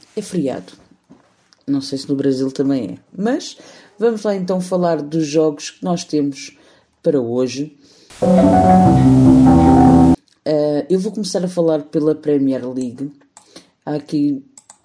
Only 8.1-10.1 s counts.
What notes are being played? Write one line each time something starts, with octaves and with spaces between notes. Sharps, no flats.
F#3 C5
G2 E5
F#5
F#3
F#5
C2
C3
C2
E2 G5
C3 G5
F#5
E2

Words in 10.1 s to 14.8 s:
Uh, eu vou começar a falar pela Premier League. Há aqui